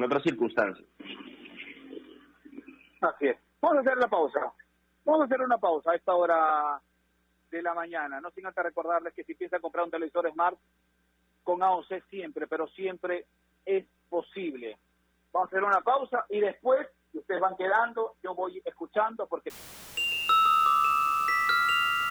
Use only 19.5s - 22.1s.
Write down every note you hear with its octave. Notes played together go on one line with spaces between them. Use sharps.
F7
E7
E6
D#6
D6
E7
B6
F6
F7